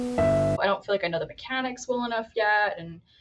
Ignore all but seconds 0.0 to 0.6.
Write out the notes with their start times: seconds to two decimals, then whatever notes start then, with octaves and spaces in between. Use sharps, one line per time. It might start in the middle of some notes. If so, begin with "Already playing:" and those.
Already playing: B3
0.18 G1 E5